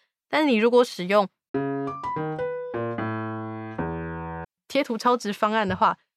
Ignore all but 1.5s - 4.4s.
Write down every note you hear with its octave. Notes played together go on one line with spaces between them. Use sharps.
C#3
D6
B5
D#3
B4
A#2
A2
E2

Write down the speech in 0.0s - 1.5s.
但是你如果使用